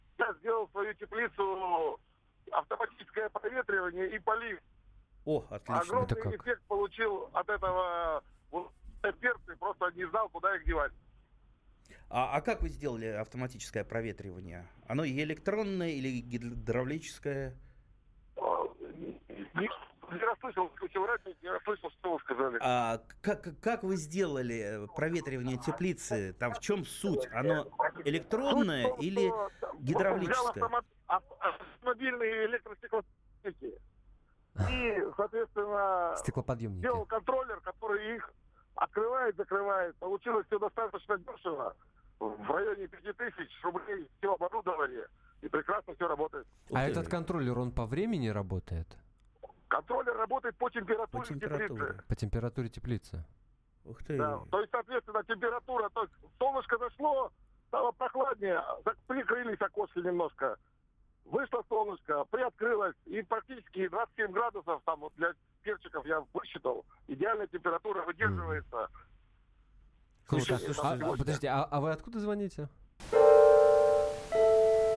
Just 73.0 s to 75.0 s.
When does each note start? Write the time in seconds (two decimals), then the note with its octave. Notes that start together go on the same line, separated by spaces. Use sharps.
73.13 A4 A#4 C5 D5 G5
74.32 A4 E5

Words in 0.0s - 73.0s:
Я сделал свою теплицу автоматическое проветривание и полив. О, отлично. Огромный Это как? эффект получил от этого вот, перцы, просто не знал, куда их девать. А, а как вы сделали автоматическое проветривание? Оно и электронное или гидравлическое? Не, не расслышал, включил радио, не расслышал, что вы сказали. А как, как вы сделали проветривание теплицы? Там в чем суть? Оно электронное суть, или гидравлическое? Взял автомобильные электростеклоподъемники. И, соответственно, Стеклоподъемники. сделал контроллер, который их открывает, закрывает. Получилось все достаточно дешево. В районе 5000 рублей все оборудование. И прекрасно все работает. А этот контроллер, он по времени работает? Контроллер работает по температуре, по температуре. теплицы. По температуре теплицы. Ух ты. Да, то есть, соответственно, температура, то есть солнышко зашло, стало прохладнее, прикрылись окошки немножко вышло солнышко, приоткрылось, и практически 27 градусов, там вот для перчиков я высчитал, идеальная температура выдерживается. Слушай, а, а, подожди, а, а вы откуда звоните?